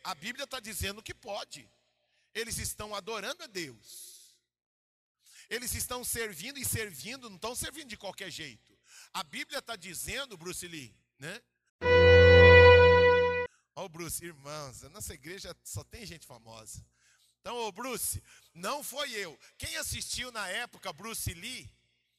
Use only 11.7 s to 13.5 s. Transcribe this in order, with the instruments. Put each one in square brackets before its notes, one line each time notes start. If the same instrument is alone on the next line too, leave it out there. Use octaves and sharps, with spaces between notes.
[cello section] F2 [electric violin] B4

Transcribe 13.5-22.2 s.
Ó, oh, Bruce, irmãos, a nossa igreja só tem gente famosa. Então, ô Bruce, não foi eu. Quem assistiu na época Bruce Lee,